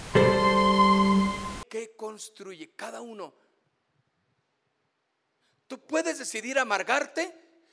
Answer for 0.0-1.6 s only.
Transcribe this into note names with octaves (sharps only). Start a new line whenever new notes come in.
G3 A4 C5 C6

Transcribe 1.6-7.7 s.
que construye, cada uno. Tú puedes decidir amargarte,